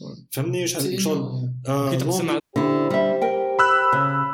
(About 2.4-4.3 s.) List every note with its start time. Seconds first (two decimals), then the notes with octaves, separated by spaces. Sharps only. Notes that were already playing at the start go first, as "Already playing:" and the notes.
2.56 D3 E4 G4 C5
2.90 G3 E5
3.22 A#4 G5
3.59 B5 E6 F#6
3.92 C#3